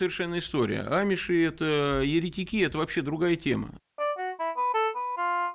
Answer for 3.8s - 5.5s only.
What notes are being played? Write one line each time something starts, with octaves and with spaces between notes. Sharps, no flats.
D5
F#4
E4
B4
A4
B4
F4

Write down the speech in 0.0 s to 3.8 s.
совершенно история. Амиши это еретики, это вообще другая тема.